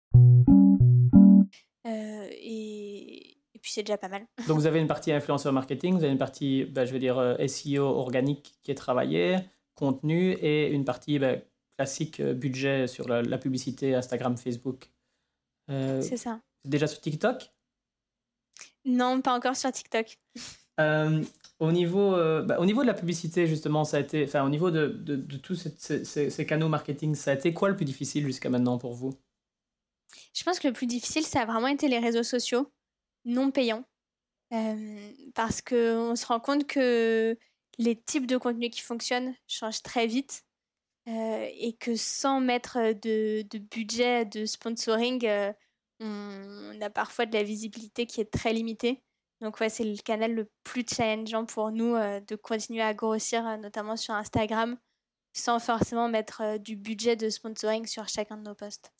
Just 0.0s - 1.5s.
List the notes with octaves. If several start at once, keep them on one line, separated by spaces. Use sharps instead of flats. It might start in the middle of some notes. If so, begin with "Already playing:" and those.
B2
G3 A#3 C#4
B2
G3 A#3 C#4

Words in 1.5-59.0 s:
et puis c'est déjà pas mal. Donc vous avez une partie influenceur marketing, vous avez une partie, bah, je veux dire, euh, SEO organique qui est travaillée, contenu, et une partie bah, classique euh, budget sur la, publicité Instagram, Facebook. Euh, c'est ça. Déjà sur TikTok? Non, pas encore sur TikTok. au, niveau, bah, au niveau de la publicité, justement, ça a été, enfin, au niveau de, de, tous ces, ces, ces, canaux marketing, ça a été quoi le plus difficile jusqu'à maintenant pour vous? Je pense que le plus difficile, ça a vraiment été les réseaux sociaux non payants. Euh, parce qu'on se rend compte que les types de contenus qui fonctionnent changent très vite euh, et que sans mettre de, budget de sponsoring, euh, on, a parfois de la visibilité qui est très limitée. Donc ouais, c'est le canal le plus challengeant pour nous de continuer à grossir, notamment sur Instagram, sans forcément mettre euh, du budget de sponsoring sur chacun de nos posts.